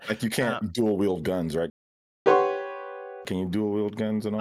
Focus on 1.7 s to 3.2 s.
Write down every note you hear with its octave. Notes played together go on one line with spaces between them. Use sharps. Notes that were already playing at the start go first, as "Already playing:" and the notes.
G4 B4 C#5 F#5 C6 C#6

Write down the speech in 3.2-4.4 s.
Can you dual wield guns and all?